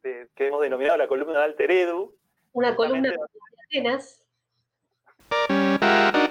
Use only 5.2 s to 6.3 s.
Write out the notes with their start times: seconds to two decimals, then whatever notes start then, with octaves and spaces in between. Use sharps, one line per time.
5.32 A#4 D5
5.49 G3 C#4
5.82 G#3 F4 G4 A#4 E5 F#5
6.14 D4 D#4 F#4 A#4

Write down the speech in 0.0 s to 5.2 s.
hemos denominado la columna de Alter Edu. Una columna de Atenas.